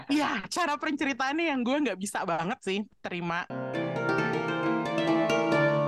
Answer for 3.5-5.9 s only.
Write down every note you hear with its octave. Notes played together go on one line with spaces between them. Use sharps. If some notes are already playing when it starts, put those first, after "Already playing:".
Already playing: C3 G3 A#3
E3 A3 D5
A#4
G4
E3 A#3 A4
A#4
C5
E3 A#3
D5
E5
E3 A3 D5
A#4
D3 A3 D5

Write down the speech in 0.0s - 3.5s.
Iya, cara penceritaannya yang gue nggak bisa banget sih terima.